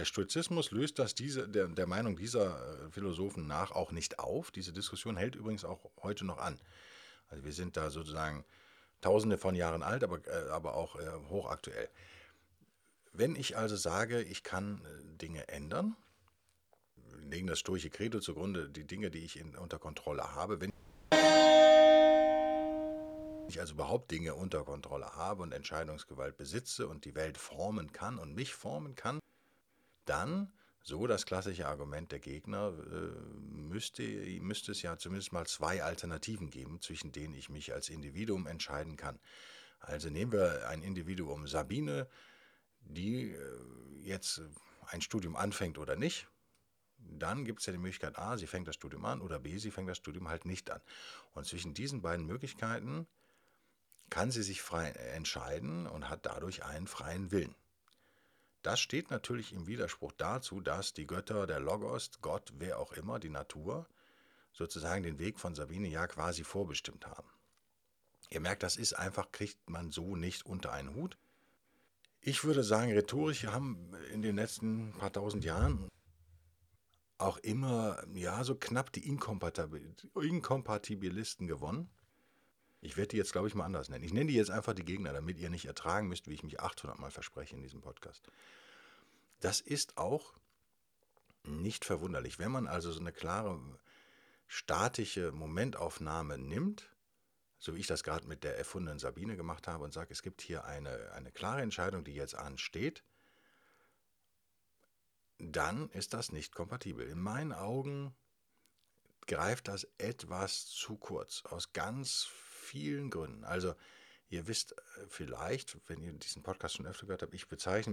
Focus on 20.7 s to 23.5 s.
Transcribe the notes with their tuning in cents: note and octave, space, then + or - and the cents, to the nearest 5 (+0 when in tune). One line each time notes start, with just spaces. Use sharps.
C4 -25 D#4 +0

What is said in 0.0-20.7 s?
Stoizismus löst das diese, der, der Meinung dieser äh, Philosophen nach auch nicht auf. Diese Diskussion hält übrigens auch heute noch an. Also wir sind da sozusagen tausende von Jahren alt, aber, äh, aber auch äh, hochaktuell. Wenn ich also sage, ich kann Dinge ändern, legen das stoische Credo zugrunde, die Dinge, die ich in, unter Kontrolle habe. Wenn